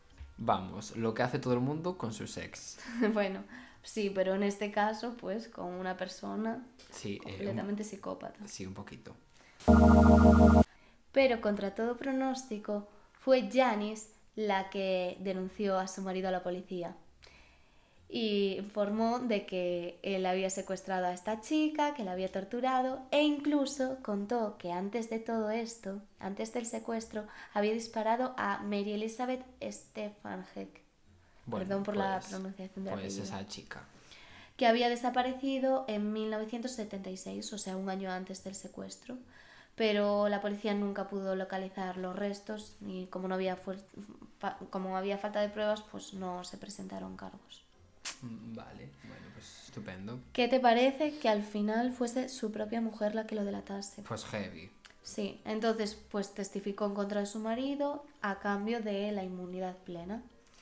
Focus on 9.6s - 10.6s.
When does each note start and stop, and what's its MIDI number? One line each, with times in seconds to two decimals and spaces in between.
9.68 10.61 39
9.68 10.61 56
9.68 10.61 58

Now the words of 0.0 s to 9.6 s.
Vamos, lo que hace todo el mundo con sus ex. bueno, sí, pero en este caso, pues con una persona Sí, eh, completamente psicópata. sí, un poquito.